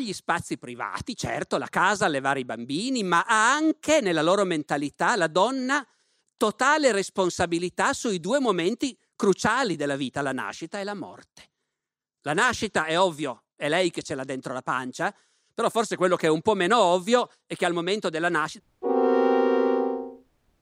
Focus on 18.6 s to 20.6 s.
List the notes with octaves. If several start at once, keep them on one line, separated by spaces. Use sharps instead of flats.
B3 C4 F#4 G4 A#4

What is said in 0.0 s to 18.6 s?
gli spazi privati, certo, la casa, allevare i bambini, ma ha anche nella loro mentalità la donna totale responsabilità sui due momenti cruciali della vita, la nascita e la morte. La nascita è ovvio, è lei che ce l'ha dentro la pancia, però forse quello che è un po' meno ovvio è che al momento nascita,